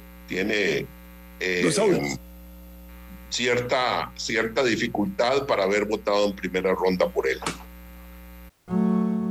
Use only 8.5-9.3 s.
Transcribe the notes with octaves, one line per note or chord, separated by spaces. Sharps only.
F#3 A3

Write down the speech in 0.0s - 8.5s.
tiene eh, cierta, cierta dificultad para haber votado en primera ronda por él.